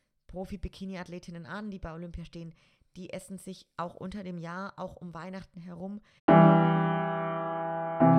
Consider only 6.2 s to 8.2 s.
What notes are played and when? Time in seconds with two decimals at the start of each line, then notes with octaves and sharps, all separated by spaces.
6.28 E3 G3
8.00 C3 E3